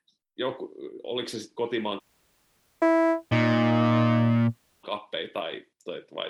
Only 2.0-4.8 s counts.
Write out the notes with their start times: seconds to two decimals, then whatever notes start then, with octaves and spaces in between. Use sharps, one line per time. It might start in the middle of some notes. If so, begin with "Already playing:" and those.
2.82 E4
3.32 A#2 D#4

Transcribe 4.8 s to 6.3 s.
kappei tai, tai vai